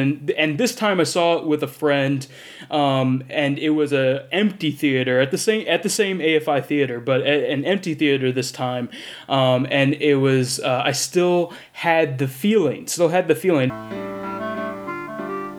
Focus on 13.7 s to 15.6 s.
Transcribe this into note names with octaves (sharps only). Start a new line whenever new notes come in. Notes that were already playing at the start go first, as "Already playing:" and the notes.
Already playing: A2 A3
G3 D4
A2 G3
A3
G3 A3 D4
D3 F4
A3
G3 D4 F4
G4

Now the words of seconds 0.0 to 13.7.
And and this time i saw it with a friend um, and it was a empty theater at the same at the same afi theater but an empty theater this time. Um, and it was uh, i still had the feeling still had the feeling.